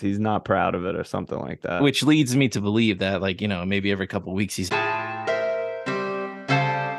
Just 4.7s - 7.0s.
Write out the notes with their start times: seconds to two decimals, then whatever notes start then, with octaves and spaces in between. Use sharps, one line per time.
4.71 A2 F4 G#4 G5 A5
5.27 A#4 C5 E5
5.86 G3 C4
6.48 C#3 G3 A4 C5 F5 A5